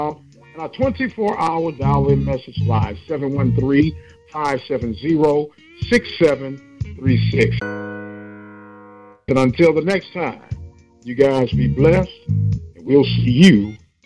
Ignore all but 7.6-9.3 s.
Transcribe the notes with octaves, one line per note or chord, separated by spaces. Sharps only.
G#2 B4 F#6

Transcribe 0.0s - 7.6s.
And our 24 hour dial in message line 713 570 6736.